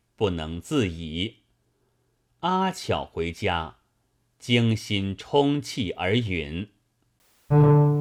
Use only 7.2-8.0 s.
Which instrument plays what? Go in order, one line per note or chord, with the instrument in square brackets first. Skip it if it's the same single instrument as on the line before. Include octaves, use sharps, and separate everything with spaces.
[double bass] D3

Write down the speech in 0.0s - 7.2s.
不能自已。阿巧回家，惊心充气而允。